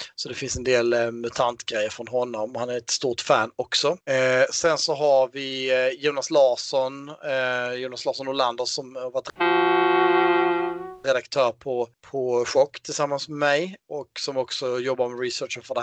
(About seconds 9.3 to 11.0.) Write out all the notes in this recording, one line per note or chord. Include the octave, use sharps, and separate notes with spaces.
F3 F#4